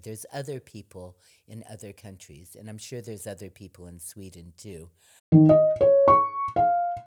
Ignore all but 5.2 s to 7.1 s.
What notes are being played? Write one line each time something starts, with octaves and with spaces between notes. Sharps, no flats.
D#3
D#5
C#5
C#6
F5